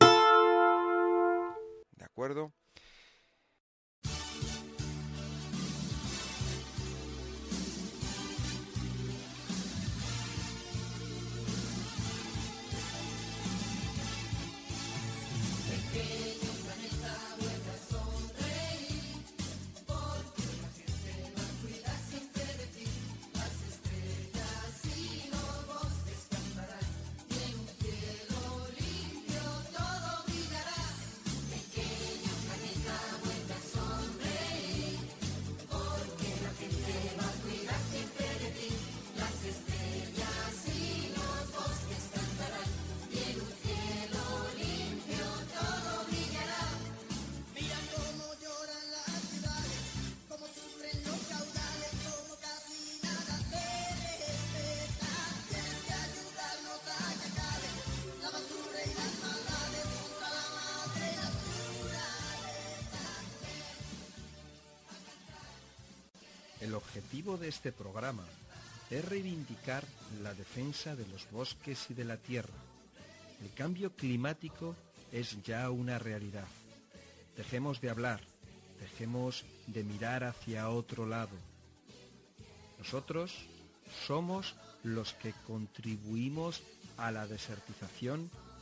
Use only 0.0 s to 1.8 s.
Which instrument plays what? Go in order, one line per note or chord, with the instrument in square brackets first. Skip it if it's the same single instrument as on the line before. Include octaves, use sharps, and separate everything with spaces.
[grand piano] F4 B5 [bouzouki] A4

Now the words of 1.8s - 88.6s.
¿De acuerdo? De este programa es reivindicar la defensa de los bosques y de la tierra. El cambio climático es ya una realidad. Dejemos de hablar, dejemos de mirar hacia otro lado. Nosotros somos los que contribuimos a la desertización